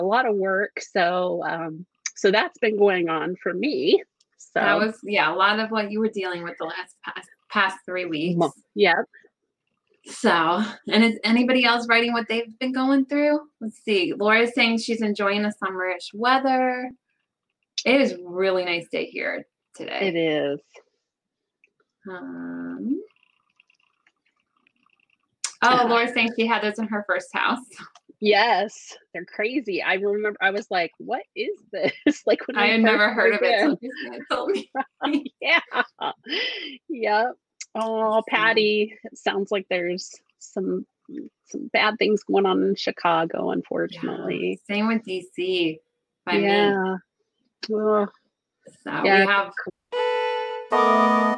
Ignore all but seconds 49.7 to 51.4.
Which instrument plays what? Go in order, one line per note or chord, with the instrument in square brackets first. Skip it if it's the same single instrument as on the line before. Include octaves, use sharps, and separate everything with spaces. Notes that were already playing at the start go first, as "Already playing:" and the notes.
[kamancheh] A4 B4
[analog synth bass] A3 [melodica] B3 D#5 [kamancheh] A#4 D6